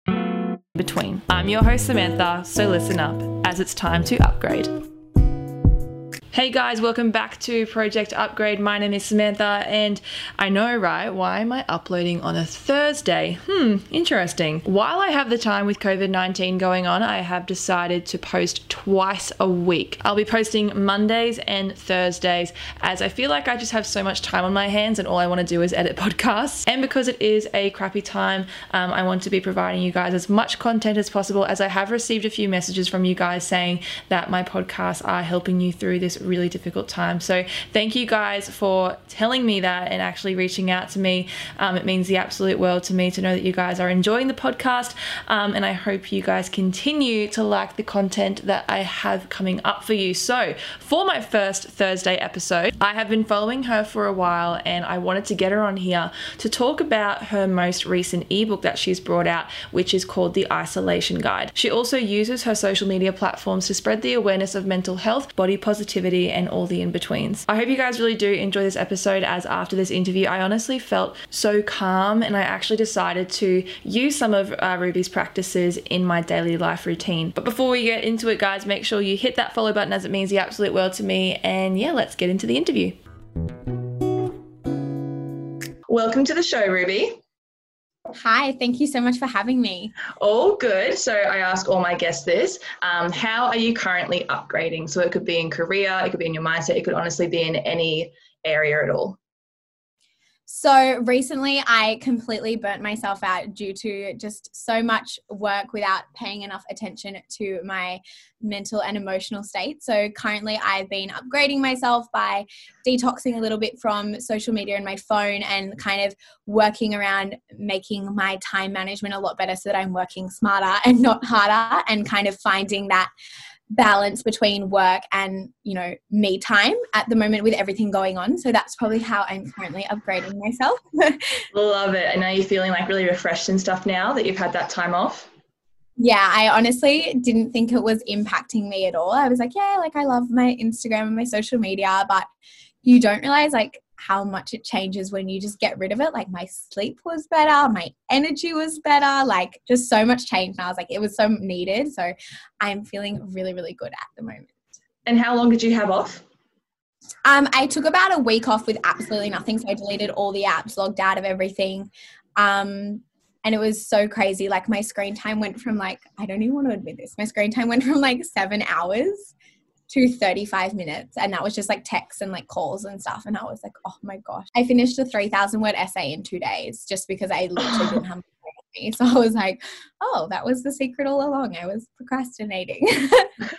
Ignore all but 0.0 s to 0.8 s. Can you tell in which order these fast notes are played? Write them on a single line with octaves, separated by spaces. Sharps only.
F#3 A3 B3 F4